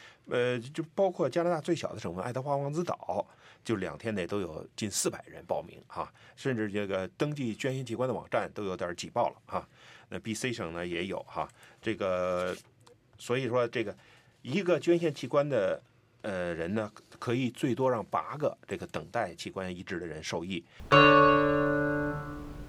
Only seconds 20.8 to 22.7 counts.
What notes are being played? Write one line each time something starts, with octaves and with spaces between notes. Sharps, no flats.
D3 C#5